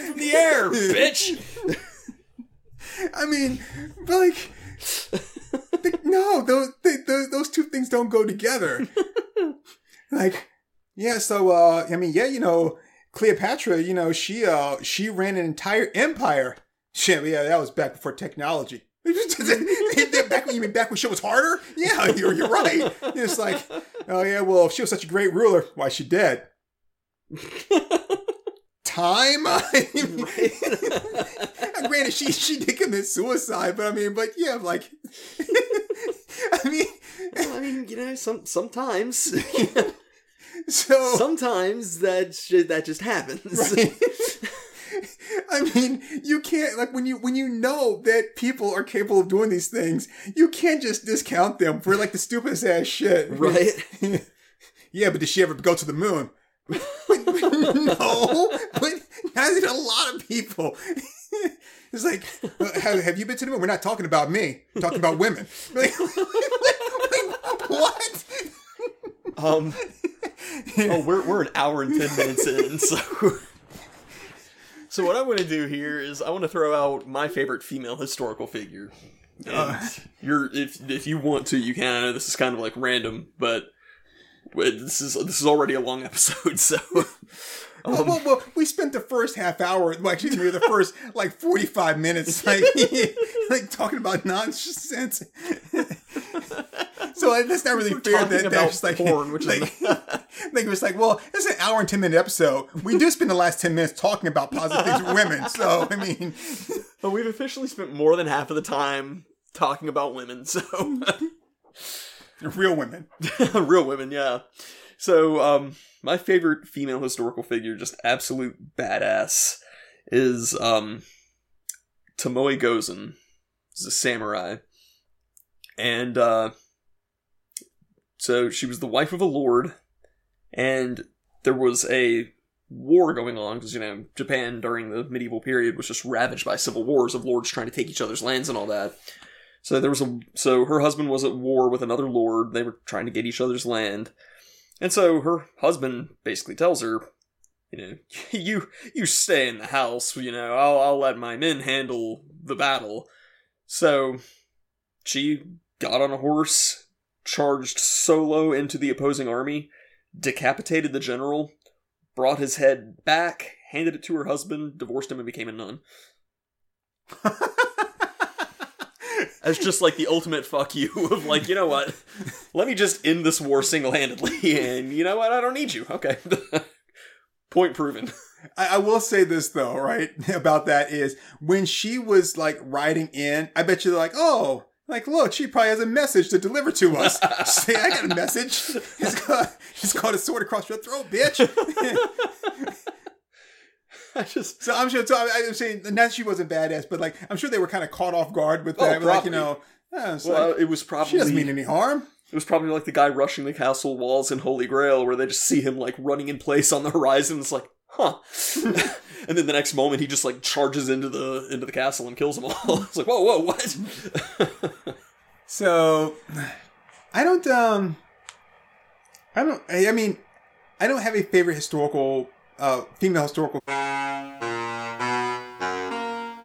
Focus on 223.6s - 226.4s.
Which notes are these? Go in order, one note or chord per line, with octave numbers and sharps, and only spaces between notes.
C#3
A#2
B2
F#2
A#3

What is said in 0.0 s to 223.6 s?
him from the air, bitch? I mean, but like, the, no, those, they, those those two things don't go together. like, yeah. So, uh, I mean, yeah, you know, Cleopatra, you know, she uh she ran an entire empire. Shit, yeah, that was back before technology. back when you mean back when shit was harder? Yeah, you're you're right. It's like, oh yeah, well, if she was such a great ruler, why is she dead? Time. Granted, she she did commit suicide, but I mean, but yeah, like, I mean, well, I mean, you know, some sometimes. so sometimes that sh- that just happens. Right. I mean, you can't like when you when you know that people are capable of doing these things, you can't just discount them for like the stupidest ass shit. Right. yeah, but did she ever go to the moon? no, but neither did a lot of people. It's like, have, have, you been to the moon? We're not talking about me. We're talking about women. Like, like, what? Um. Oh, we're we're an hour and ten minutes in, so. So what I want to do here is I want to throw out my favorite female historical figure. And uh, you're if if you want to, you can. I know this is kind of like random, but this is this is already a long episode, so. Um, well, well, well, we spent the first half hour, well, actually, maybe the first like forty-five minutes, like, like talking about nonsense. so like, that's not really We're fair. That that's just like porn, which like, like it was like, well, it's an hour and ten minute episode. We do spend the last ten minutes talking about positive things with women. So I mean, but we've officially spent more than half of the time talking about women. So real women, real women, yeah. So, um, my favorite female historical figure, just absolute badass, is um, Tomoe Gozen. She's a samurai. And uh, so she was the wife of a lord, and there was a war going on because you know Japan during the medieval period was just ravaged by civil wars of lords trying to take each other's lands and all that. So there was a so her husband was at war with another lord. They were trying to get each other's land. And so her husband basically tells her, you know, you you stay in the house, you know, I'll I'll let my men handle the battle. So she got on a horse, charged solo into the opposing army, decapitated the general, brought his head back, handed it to her husband, divorced him, and became a nun. as just like the ultimate fuck you of like, you know what? Let me just end this war single handedly, and you know what? I don't need you. Okay. Point proven. I, I, will say this though, right? About that is when she was like riding in, I bet you're like, oh, like, look, she probably has a message to deliver to us. Say, I got a message. He's got, he's got a sword across your throat, bitch. I just so I'm sure. So I, am saying not she wasn't badass, but like I'm sure they were kind of caught off guard with oh, that. Oh, like you know, yeah, well, like, it was probably she doesn't mean any harm. It was probably like the guy rushing the castle walls in Holy Grail, where they just see him like running in place on the horizon. It's like, huh. and then the next moment, he just like charges into the into the castle and kills them all. it's like, whoa, whoa, what? so, I don't. um I don't. I mean, I don't have a favorite historical uh, female historical